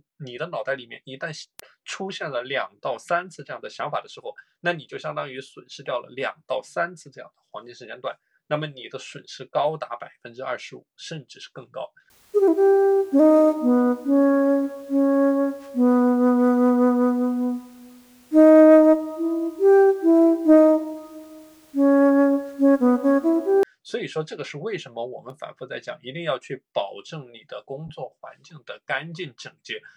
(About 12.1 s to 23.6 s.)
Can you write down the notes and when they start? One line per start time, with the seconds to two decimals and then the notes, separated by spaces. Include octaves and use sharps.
12.34 G#4
12.40 G4
12.48 E4
12.55 G4
13.12 C#4
13.19 D#4
13.62 B3
14.05 C#4
14.90 C#4
15.75 B3
18.32 D#4
19.17 E4
19.60 G4
20.03 E4
20.46 D#4
21.74 C#4
22.59 C#4
22.80 B3
23.03 C#4
23.23 E4
23.45 G4